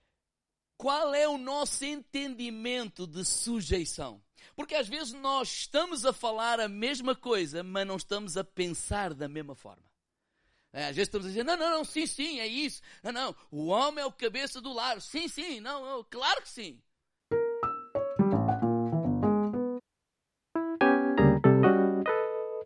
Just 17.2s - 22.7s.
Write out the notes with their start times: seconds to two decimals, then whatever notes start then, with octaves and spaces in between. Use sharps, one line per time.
17.31 A#4
17.63 E6
17.95 C#5
18.19 G3
18.32 A1
18.48 F#5
18.62 A#2
18.92 E3
19.04 G1
19.23 G#3
19.53 B3
20.56 E4
20.81 B3 C#4 G4 G#5
21.18 D2 C#3 G3 A#3 G#4 A#5
21.44 C3 G3 A4
21.63 G3 C#4 F#4 D#5
22.06 A4 B4 D#5